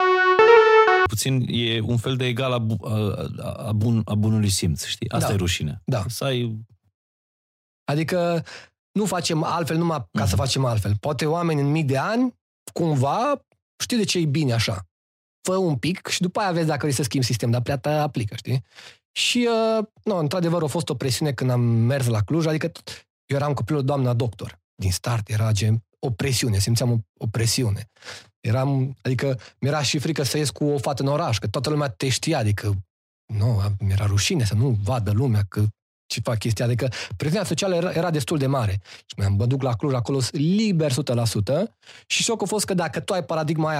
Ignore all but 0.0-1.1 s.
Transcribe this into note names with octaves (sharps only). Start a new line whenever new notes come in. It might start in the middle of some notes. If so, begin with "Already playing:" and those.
Already playing: F#4
A4
A#4
A4
F#4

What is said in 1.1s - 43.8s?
puțin, e un fel de egal a, bu- a, a, bun, a bunului simț, știi? Asta Da. e rușinea. Da. Să ai... Adică nu facem altfel numai ca să Mhm. facem altfel. Poate oameni în mii de ani, cumva, știu de ce e bine așa. Fă un pic și după aia vezi dacă vrei să schimbi sistem, dar prea te aplică, știi? Și, uh, nu, într-adevăr, a fost o presiune când am mers la Cluj, adică tot- eu eram copilul doamna doctor. Din start era gen o presiune, simțeam o, o presiune. Eram, adică mi-era și frică să ies cu o fată în oraș, că toată lumea te știa, adică nu, mi-era rușine să nu vadă lumea că ce fac chestia, adică presiunea socială era, era destul de mare. Și mă mă duc la Cluj, acolo sunt liber 100% și șocul a fost că dacă tu ai paradigma aia